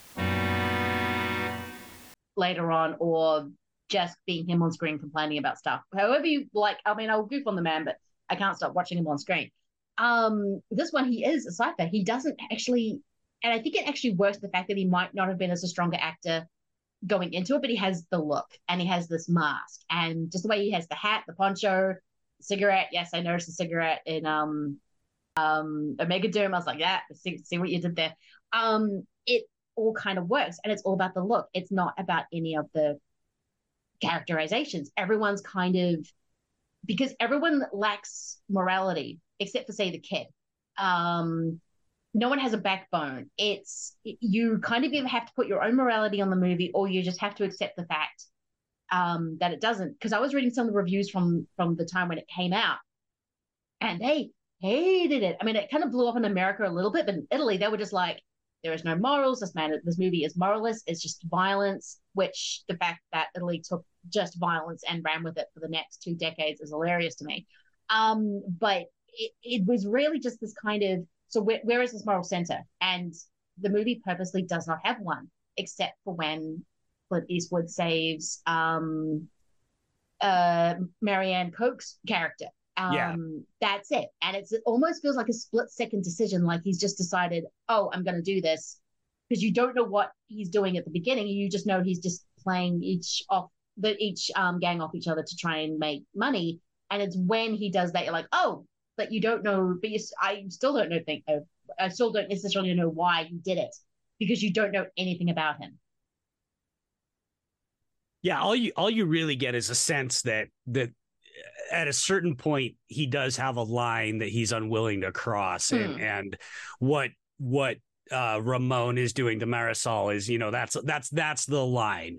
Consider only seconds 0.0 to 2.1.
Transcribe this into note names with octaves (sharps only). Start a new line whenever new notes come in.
F#2 A#2 G3 B3 D#4 F#4